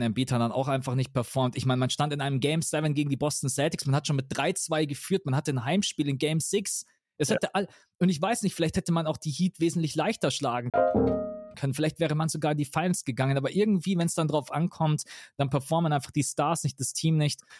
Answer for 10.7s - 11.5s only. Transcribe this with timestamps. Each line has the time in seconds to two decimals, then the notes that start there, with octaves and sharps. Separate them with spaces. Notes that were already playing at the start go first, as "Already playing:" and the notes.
10.74 C5 D#5 F5
10.95 D#1 A#3 C4
11.07 D#5